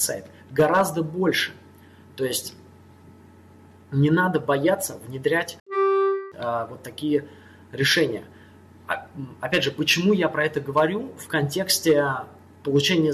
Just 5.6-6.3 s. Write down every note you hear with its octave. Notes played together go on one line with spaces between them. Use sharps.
G4